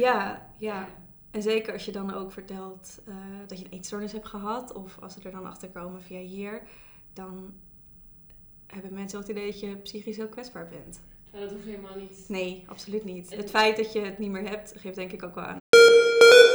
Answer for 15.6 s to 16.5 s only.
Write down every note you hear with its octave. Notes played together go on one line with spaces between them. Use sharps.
A#4
A#4
B4